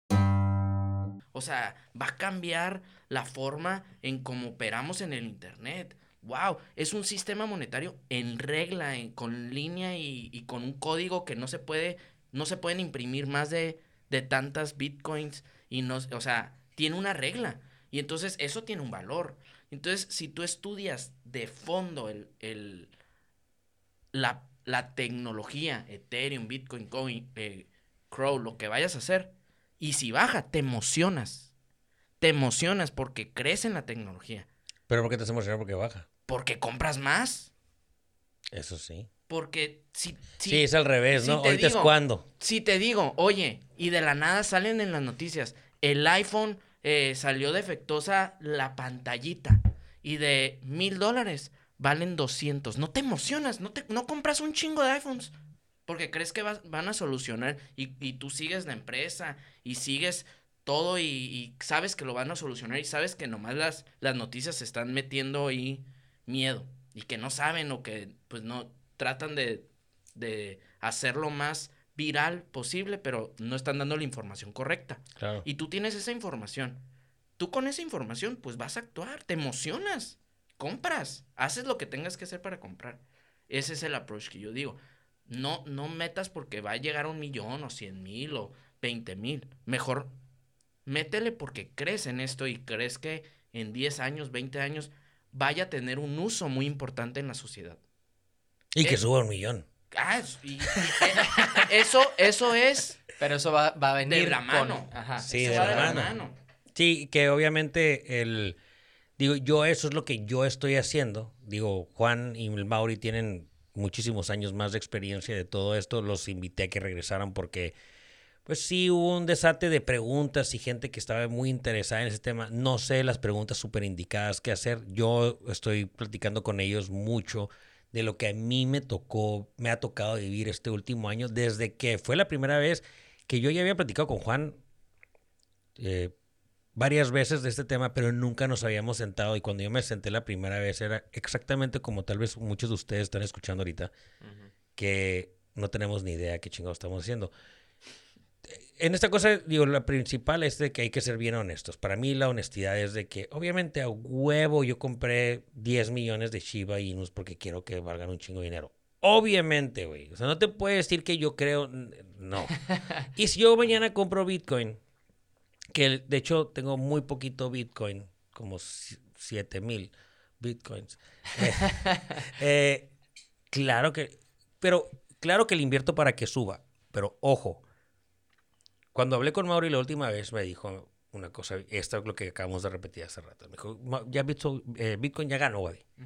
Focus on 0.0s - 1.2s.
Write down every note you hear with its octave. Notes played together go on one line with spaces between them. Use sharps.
G2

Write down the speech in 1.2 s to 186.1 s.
O sea, va a cambiar la forma en cómo operamos en el Internet. ¡Wow! Es un sistema monetario en regla, con línea y, y, con un código que no se puede, no se pueden imprimir más de de tantas bitcoins y no, o sea, tiene una regla. Y entonces eso tiene un valor. Entonces, si tú estudias de fondo el, el la, la, tecnología, Ethereum, Bitcoin, Coin, eh, Crow, lo que vayas a hacer, y si baja, te emocionas. Te emocionas porque crees en la tecnología. ¿Pero por qué te emocionas porque baja? Porque compras más. Eso sí. Porque si... sí, es al revés, ¿no? Ahorita es cuando. Si te digo, oye, y de la nada salen en las noticias, el iPhone eh, salió defectuosa la pantallita y de mil dólares valen 200. No te emocionas, no, te, no compras un chingo de iPhones porque crees que van a solucionar y, y, tú sigues la empresa y sigues todo y, sabes que lo van a solucionar y sabes que nomás las, las noticias se están metiendo ahí miedo y que no saben o que pues no tratan de, de hacerlo más viral posible, pero no están dando la información correcta. Y tú tienes esa información. Tú con esa información, pues vas a actuar, te emocionas, compras, haces lo que tengas que hacer para comprar. Ese es el approach que yo digo. No, no metas porque va a llegar a un millón o cien mil o veinte mil. Mejor métele porque crees en esto y crees que en 10 años, 20 años vaya a tener un uso muy importante en la sociedad. Y que eh, suba un millón. Ah, eso, eso es. Pero eso va, a venir de la mano. Sí, de, la, mano. Sí, que obviamente el. Digo, yo eso es lo que yo estoy haciendo. Digo, Juan y Mauri tienen muchísimos años más de experiencia de todo esto. Los invité a que regresaran porque, pues sí, hubo un desate de preguntas y gente que estaba muy interesada en ese tema. No sé las preguntas súper indicadas que hacer. Yo estoy platicando con ellos mucho de lo que a mí me tocó, me ha tocado vivir este último año, desde que fue la primera vez que yo ya había platicado con Juan eh, varias veces de este tema, pero nunca nos habíamos sentado y cuando yo me senté la primera vez era exactamente como tal vez muchos de ustedes están escuchando ahorita, que no tenemos ni idea qué chingados estamos haciendo en esta cosa, digo, la principal es de que hay que ser bien honestos. Para mí la honestidad es de que, obviamente, a huevo yo compré 10 millones de Shiba Inus porque quiero que valgan un chingo de dinero. Obviamente, güey. O sea, no te puedes decir que yo creo, no. y si yo mañana compro Bitcoin, que de hecho tengo muy poquito Bitcoin, como 7 mil Bitcoins. Eh, claro que, pero claro que le invierto para que suba. Pero ojo, cuando hablé con Mauri la última vez, me dijo una cosa, esto es lo que acabamos de repetir hace rato. Me dijo, ya eh, Bitcoin, ya ganó, güey.